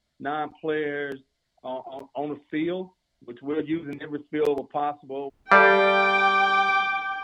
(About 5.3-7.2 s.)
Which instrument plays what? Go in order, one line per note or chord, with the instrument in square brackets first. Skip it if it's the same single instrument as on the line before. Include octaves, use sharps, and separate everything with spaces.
[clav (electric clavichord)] G3 [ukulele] A4 D5 F5 [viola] G5 [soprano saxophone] D6